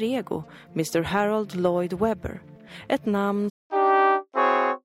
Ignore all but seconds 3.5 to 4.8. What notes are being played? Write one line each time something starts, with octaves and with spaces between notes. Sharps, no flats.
D4 D#4 G4
C4 E4 F#4 G#4 C#5